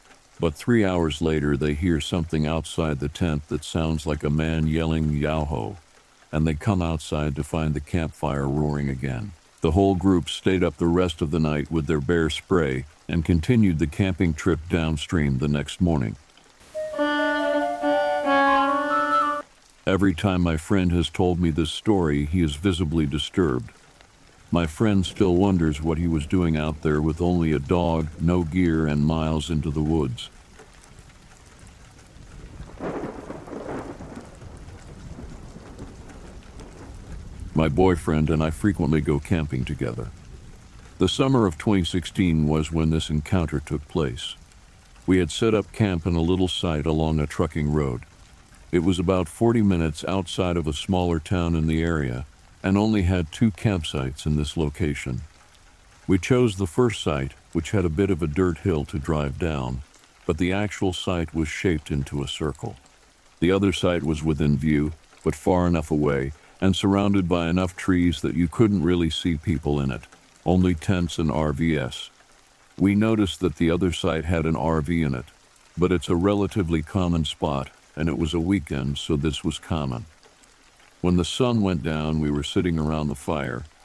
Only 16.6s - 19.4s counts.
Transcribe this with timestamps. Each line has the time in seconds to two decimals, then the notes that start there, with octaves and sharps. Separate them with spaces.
16.75 D#5
16.96 D4
17.18 D#5
17.39 E5
17.60 F5
17.82 D4 F#5
17.93 G5
18.03 F#5
18.25 C#4 F#5
18.46 C6
18.68 D4 C#6
18.90 E6
19.11 E6
19.22 D6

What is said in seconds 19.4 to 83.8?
Every time my friend has told me this story, he is visibly disturbed. My friend still wonders what he was doing out there with only a dog, no gear, and miles into the woods. My boyfriend and I frequently go camping together. The summer of 2016 was when this encounter took place. We had set up camp in a little site along a trucking road. It was about 40 minutes outside of a smaller town in the area and only had two campsites in this location. We chose the first site, which had a bit of a dirt hill to drive down, but the actual site was shaped into a circle. The other site was within view, but far enough away and surrounded by enough trees that you couldn't really see people in it, only tents and RVS. We noticed that the other site had an RV in it, but it's a relatively common spot, and it was a weekend, so this was common. When the sun went down, we were sitting around the fire,